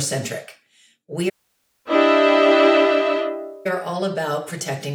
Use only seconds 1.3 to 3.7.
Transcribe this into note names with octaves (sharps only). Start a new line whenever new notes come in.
D4 E4 G4 D#5 E5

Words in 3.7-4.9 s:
are all about protecting